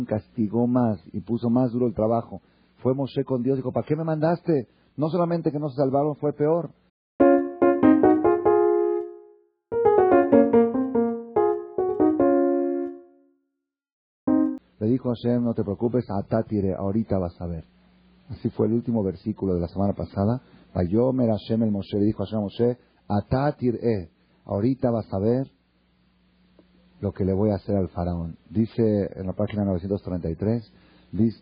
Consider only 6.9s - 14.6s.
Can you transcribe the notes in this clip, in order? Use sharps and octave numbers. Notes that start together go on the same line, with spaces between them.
C#4 F4
C#4 F4
C4 D#4
D#4 F#4
F4 G#4
F4 G#4
A#4
G#4
F#4
C#4 F4
A#3 C#4
A#3
C4
A#3
F4 G#4
F#4
G#4
D#4 F#4
C#4 F4
C4 D#4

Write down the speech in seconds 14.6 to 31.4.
Le dijo a Hashem, no te preocupes, atatire, ahorita vas a ver. Así fue el último versículo de la semana pasada. Vayomer Hashem el Moshe, le dijo a Hashem Moshe, atatire, ahorita vas a ver lo que le voy a hacer al faraón. Dice en la página 933, dice,